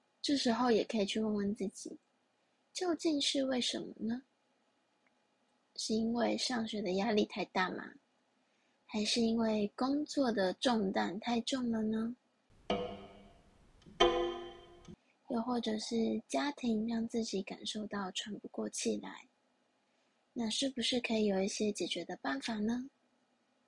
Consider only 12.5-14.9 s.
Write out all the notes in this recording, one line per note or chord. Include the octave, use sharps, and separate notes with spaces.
G2
B3 F4 G4 B4